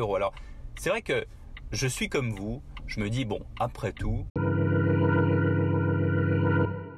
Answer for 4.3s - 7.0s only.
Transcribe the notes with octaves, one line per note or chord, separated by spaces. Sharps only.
G2 C#3 E3 A#4 B4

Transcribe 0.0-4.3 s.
euros. Alors, c'est vrai que je suis comme vous, je me dis, bon, après tout,